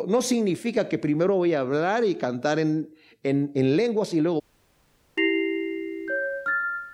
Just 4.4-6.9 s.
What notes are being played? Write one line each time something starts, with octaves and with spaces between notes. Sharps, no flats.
E4 G4 A#6 C7 F7
C#5 G6
F6 A6